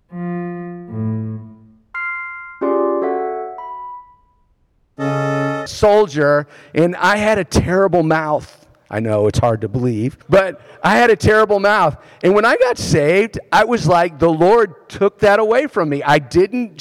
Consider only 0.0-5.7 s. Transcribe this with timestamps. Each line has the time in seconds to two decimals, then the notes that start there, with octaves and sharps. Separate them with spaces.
0.13 F3
0.89 A2
1.94 C6 F6 C7
2.61 C#4 F4 G4 G#4 D5 C6
3.02 F#4 A4 C#5 E5 F#5
3.58 B5
4.99 C#3 C#4 A4 D#5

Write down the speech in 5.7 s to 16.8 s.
soldier and I had a terrible mouth. I know it's hard to believe, but I had a terrible mouth. And when I got saved, I was like, the Lord took that away from me. I didn't